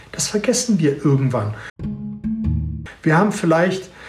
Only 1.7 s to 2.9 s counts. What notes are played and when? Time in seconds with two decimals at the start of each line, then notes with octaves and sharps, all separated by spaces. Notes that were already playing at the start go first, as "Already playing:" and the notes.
1.79 C#3 G#3
2.24 A3
2.44 D#2 A2